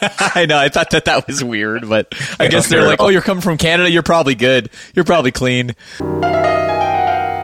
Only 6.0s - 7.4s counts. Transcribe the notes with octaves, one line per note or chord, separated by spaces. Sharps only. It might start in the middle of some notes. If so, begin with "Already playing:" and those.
Already playing: F#2 D#3 G3
F5
E5
D#5 F5
G#5
G5
F#5
F5 G5